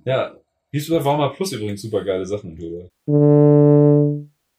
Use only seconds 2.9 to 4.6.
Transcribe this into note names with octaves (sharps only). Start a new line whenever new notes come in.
D3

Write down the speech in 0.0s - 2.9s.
Ja. Du bei Warhammer Plus übrigens super geile Sachen drüber.